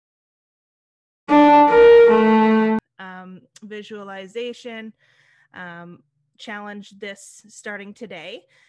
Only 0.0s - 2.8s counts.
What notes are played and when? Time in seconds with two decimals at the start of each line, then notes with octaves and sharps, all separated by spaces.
1.30 D4
1.70 A#4
2.10 A3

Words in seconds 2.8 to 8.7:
um, visualization. Um, challenge this starting today.